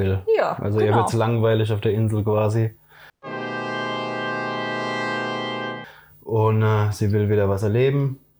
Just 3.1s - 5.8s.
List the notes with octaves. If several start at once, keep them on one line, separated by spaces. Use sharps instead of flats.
B2 D#3 G#3 A3 G4 C5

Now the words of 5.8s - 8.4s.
Und äh, sie will wieder was erleben.